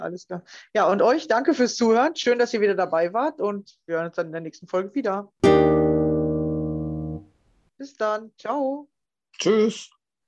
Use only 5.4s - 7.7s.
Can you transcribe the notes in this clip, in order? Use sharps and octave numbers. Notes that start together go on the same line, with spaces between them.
D#2 D4 D#4 G4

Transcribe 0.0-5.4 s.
alles klar. Ja, und euch danke fürs Zuhören. Schön, dass ihr wieder dabei wart und wir hören uns dann in der nächsten Folge wieder.